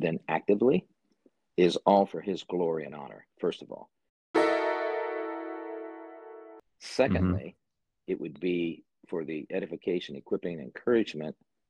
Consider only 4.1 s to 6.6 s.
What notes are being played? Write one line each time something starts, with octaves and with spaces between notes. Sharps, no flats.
E4 F#4 A4 A#4 D#5 E5